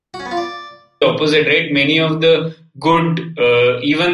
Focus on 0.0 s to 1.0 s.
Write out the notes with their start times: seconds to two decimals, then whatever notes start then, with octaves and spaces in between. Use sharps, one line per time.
0.14 F#4
0.20 C#4
0.26 B3
0.31 F4
0.37 D5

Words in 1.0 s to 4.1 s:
opposite, right? Many of the good, uh, even